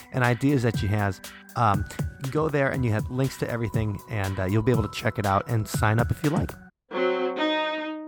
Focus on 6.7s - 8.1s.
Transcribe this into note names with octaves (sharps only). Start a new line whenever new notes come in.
F#3 C4
D#4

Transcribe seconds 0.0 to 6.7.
and ideas that she has. Um, go there and you have links to everything, and uh, you'll be able to check it out and sign up if you like.